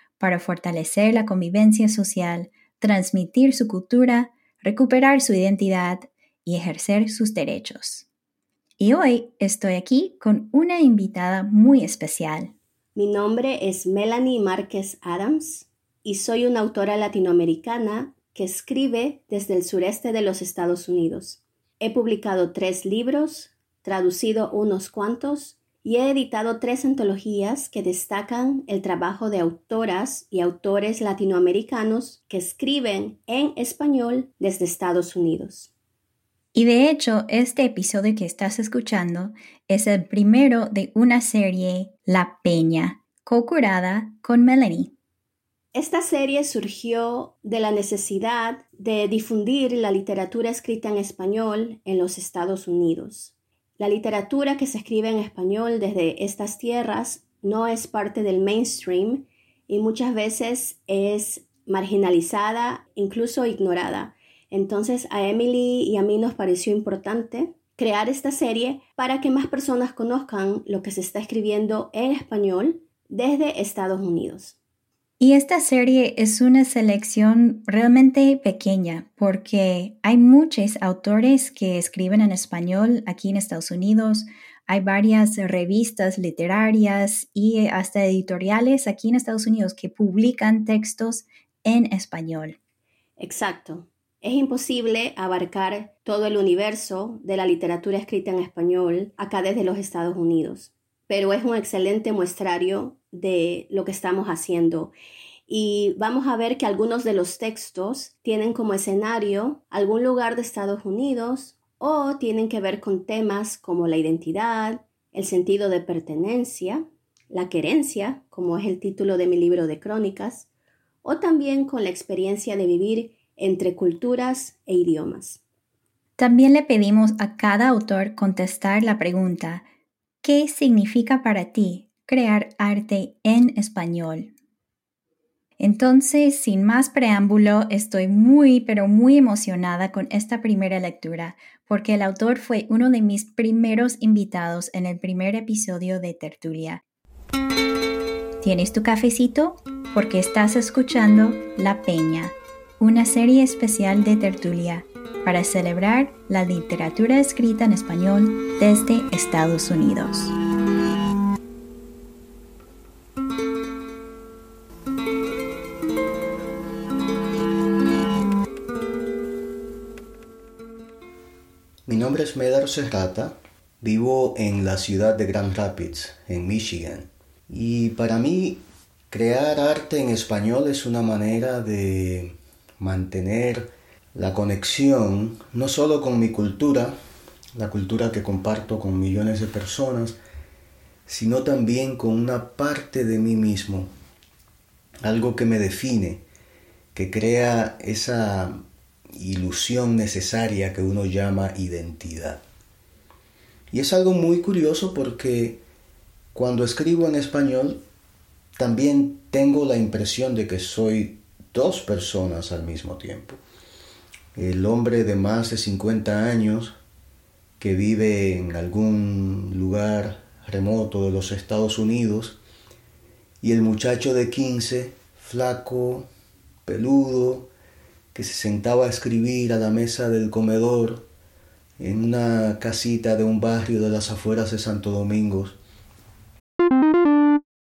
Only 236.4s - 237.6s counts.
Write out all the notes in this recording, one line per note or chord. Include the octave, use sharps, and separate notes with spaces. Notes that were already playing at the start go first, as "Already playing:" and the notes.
F4
C4
D#4
F4
D4